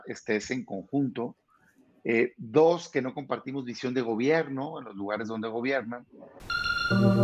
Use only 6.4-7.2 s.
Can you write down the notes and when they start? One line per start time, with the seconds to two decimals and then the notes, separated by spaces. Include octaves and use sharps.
6.50 F6
6.64 F6
6.77 F6
6.90 A#2 G3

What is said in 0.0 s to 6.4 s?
estés en conjunto. Eh, dos, que no compartimos visión de gobierno en los lugares donde gobiernan.